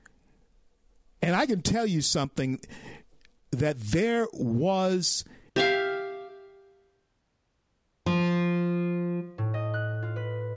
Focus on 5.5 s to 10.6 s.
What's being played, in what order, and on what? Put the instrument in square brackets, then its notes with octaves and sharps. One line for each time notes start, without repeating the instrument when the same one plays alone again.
[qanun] G4 E5 F5
[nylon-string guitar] F3
[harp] A2
D#5
F#6
F4
B4